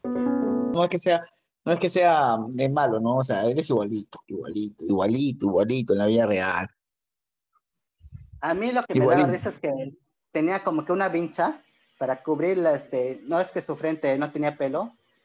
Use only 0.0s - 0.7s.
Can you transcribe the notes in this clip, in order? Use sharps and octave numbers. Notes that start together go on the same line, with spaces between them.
B3
B3
C#4
A3
B3